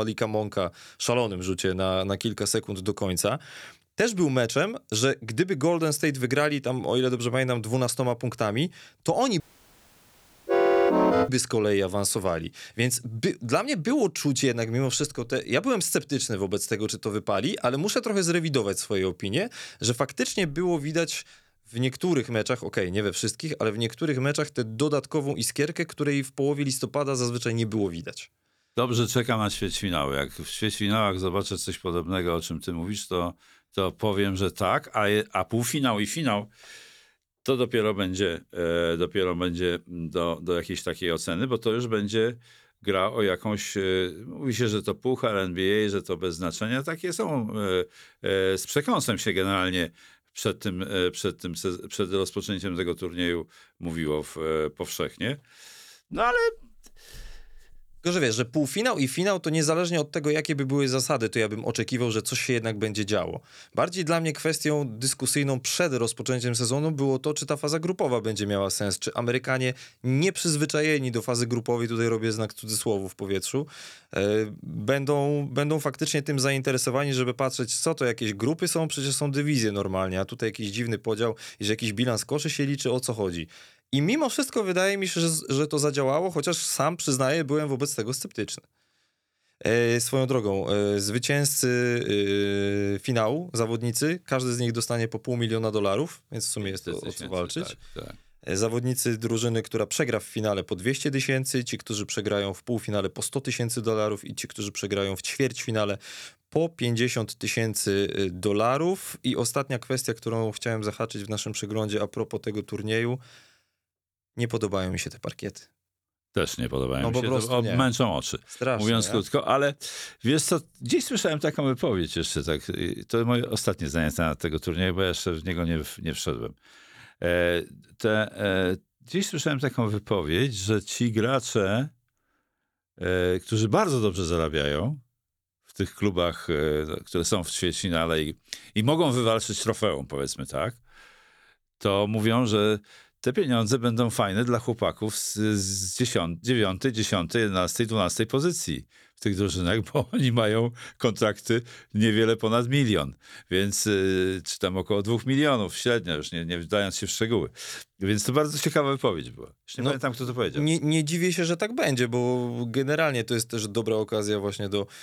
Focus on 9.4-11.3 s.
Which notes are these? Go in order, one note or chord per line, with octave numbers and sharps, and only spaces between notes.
F4 G4 B4 C#5
F#3 A3 C4 D#4
F2 G#2 A4 B4 D#5 F5